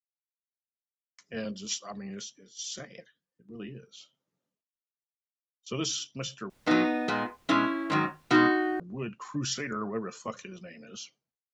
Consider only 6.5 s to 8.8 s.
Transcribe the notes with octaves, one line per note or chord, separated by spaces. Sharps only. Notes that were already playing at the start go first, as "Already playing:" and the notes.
A#2 F#3 B3 D#4
A#2 G#3
B2 G#3 C#4 E4
G#2 D#3 F#3
B2 G#3 D#4 F#4